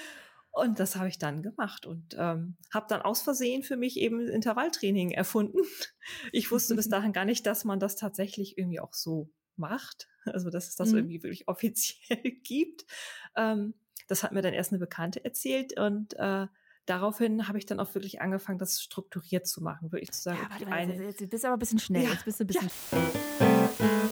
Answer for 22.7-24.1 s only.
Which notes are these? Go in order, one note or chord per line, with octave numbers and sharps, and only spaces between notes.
F2 E3
D4
C3 G3 A3 B3
G#3 A3 B4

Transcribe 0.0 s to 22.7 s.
Und das habe ich dann gemacht und ähm, habe dann aus Versehen für mich eben Intervalltraining erfunden. Ich wusste bis dahin gar nicht, dass man das tatsächlich irgendwie auch so macht. Also dass es das mhm. irgendwie wirklich offiziell gibt. Ähm, das hat mir dann erst eine Bekannte erzählt und äh, daraufhin habe ich dann auch wirklich angefangen, das strukturiert zu machen, wirklich zu sagen, ja, okay, eine, jetzt, jetzt bist du aber ein bisschen schnell, Ja, jetzt bist du ein bisschen ja.